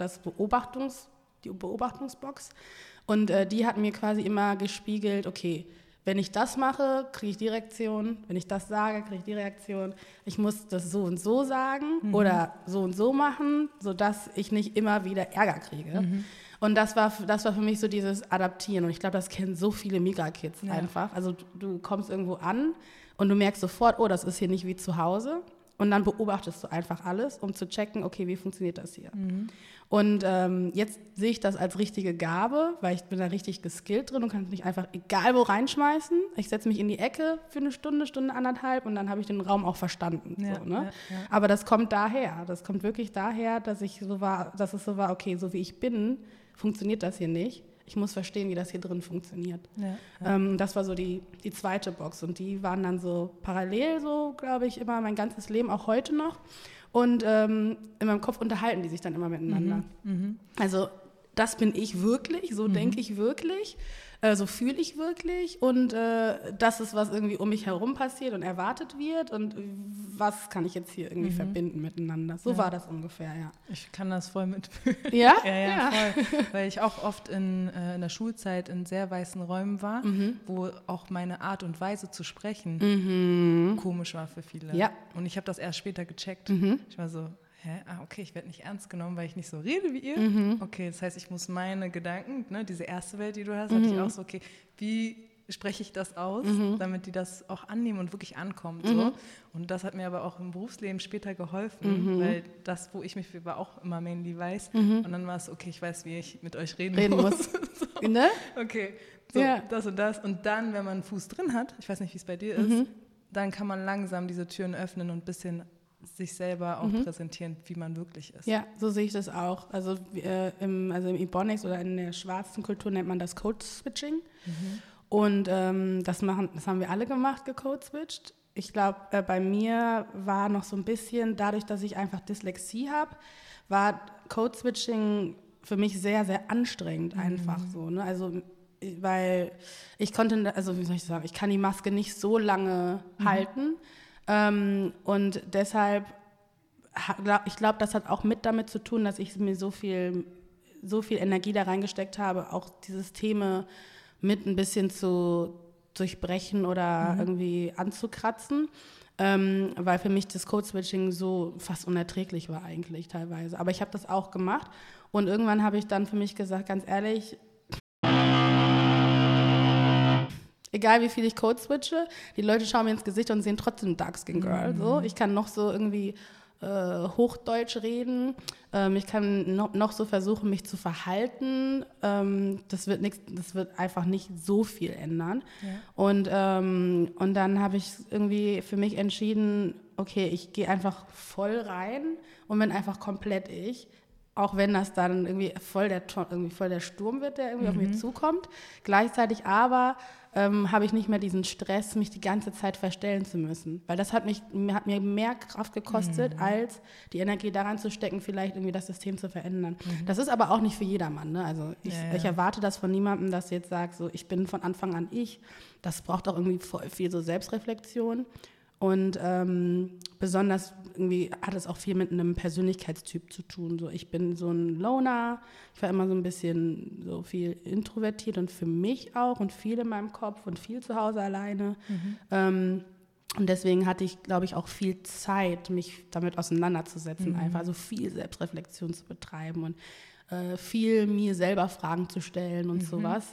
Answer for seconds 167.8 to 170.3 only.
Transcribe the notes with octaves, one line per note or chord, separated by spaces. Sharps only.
C3 E4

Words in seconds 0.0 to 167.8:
das Beobachtungs, die Beobachtungsbox. Und äh, die hat mir quasi immer gespiegelt, okay, wenn ich das mache, kriege ich die Reaktion. Wenn ich das sage, kriege ich die Reaktion. Ich muss das so und so sagen oder so und so machen, sodass ich nicht immer wieder Ärger kriege. Und das war, das war für mich so dieses Adaptieren. Und ich glaube, das kennen so viele Migra-Kids einfach. Also du, du kommst irgendwo an und du merkst sofort, oh, das ist hier nicht wie zu Hause. Und dann beobachtest du einfach alles, um zu checken, okay, wie funktioniert das hier? Und ähm, jetzt sehe ich das als richtige Gabe, weil ich bin da richtig geskillt drin und kann mich einfach egal wo reinschmeißen. Ich setze mich in die Ecke für eine Stunde, Stunde anderthalb und dann habe ich den Raum auch verstanden. Ja, so, ne? ja, ja. Aber das kommt daher. Das kommt wirklich daher, dass ich so war, dass es so war, okay, so wie ich bin, funktioniert das hier nicht. Ich muss verstehen, wie das hier drin funktioniert. Ja, Ähm, das war so die, die zweite Box. Und die waren dann so parallel, so glaube ich, immer mein ganzes Leben, auch heute noch. Und ähm, in meinem Kopf unterhalten die sich dann immer miteinander. Also das bin ich wirklich, so denke ich wirklich, äh, so fühle ich wirklich. Und äh, das ist, was irgendwie um mich herum passiert und erwartet wird. Und was kann ich jetzt hier irgendwie verbinden miteinander. So war das ungefähr, ja. Ich kann das voll mitfühlen. Ja? Ja, ja, voll. Weil ich auch oft in, äh, in der Schulzeit in sehr weißen Räumen war, Mhm. wo auch meine Art und Weise zu sprechen komisch war für viele. Ja. Und ich habe das erst später gecheckt. Mhm. Ich war so, hä, ah, okay, ich werde nicht ernst genommen, weil ich nicht so rede wie ihr. Mhm. Okay, das heißt, ich muss meine Gedanken, ne, diese erste Welt, die du hast, hatte Mhm. ich auch so, okay, wie spreche ich das aus, damit die das auch annehmen und wirklich ankommt. Mhm. So. Und das hat mir aber auch im Berufsleben später geholfen, weil das, wo ich mich war, auch immer mainly weiß. Und dann war es, okay, ich weiß, wie ich mit euch reden, Mhm. Reden muss. muss. Ne? Okay, so, Ja. das und das. Und dann, wenn man einen Fuß drin hat, ich weiß nicht, wie es bei dir ist, Mhm. dann kann man langsam diese Türen öffnen und ein bisschen sich selber auch präsentieren, wie man wirklich ist. Mhm. Ja, so sehe ich das auch. Also, äh, im, also im Ebonics oder in der schwarzen Kultur nennt man das Code-Switching. Und ähm, das, machen, das haben wir alle gemacht, gecode-switcht. Ich glaube, äh, bei mir war noch so ein bisschen, dadurch, dass ich einfach Dyslexie habe, war Code-Switching für mich sehr, sehr anstrengend einfach so. Ne? Also, äh, weil ich konnte, also wie soll ich sagen, ich kann die Maske nicht so lange halten. Ähm, und deshalb ich glaube, das hat auch mit damit zu tun, dass ich mir so viel, so viel Energie da reingesteckt habe, auch dieses Thema mit ein bisschen zu durchbrechen oder irgendwie anzukratzen. Ähm, weil für mich das Code-Switching so fast unerträglich war eigentlich teilweise. Aber ich habe das auch gemacht und irgendwann habe ich dann für mich gesagt, ganz ehrlich,